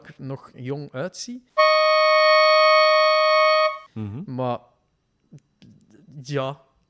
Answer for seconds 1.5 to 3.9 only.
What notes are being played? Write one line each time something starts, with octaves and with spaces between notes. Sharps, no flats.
D#5 C#6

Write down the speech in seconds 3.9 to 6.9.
Mhm. Maar ja,